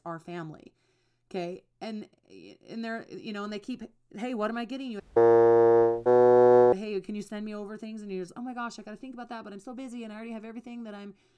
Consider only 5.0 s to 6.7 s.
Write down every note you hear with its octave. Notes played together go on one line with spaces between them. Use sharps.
A#2
B2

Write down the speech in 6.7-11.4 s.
Hey, can you send me over things? And you're just, oh my gosh, I gotta think about that, but I'm so busy and I already have everything that I'm